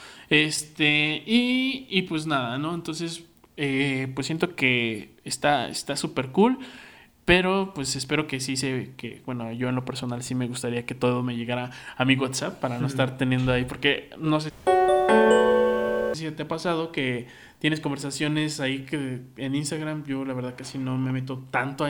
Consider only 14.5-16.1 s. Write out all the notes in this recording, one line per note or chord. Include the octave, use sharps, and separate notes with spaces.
F#4 C#5
D5
A3 C#5
B4